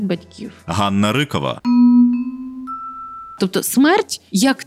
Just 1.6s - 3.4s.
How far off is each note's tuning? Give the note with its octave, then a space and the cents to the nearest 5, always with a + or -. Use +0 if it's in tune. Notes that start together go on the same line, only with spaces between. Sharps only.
B3 -25
C4 -25
E6 +15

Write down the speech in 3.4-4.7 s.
Тобто смерть як